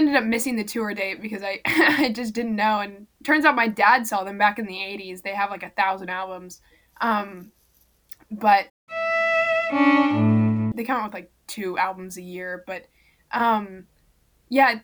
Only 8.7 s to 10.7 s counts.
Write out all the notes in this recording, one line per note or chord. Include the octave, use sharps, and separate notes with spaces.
E5
C#4 D4
A2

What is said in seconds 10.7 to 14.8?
they come out with like two albums a year. But um, yeah,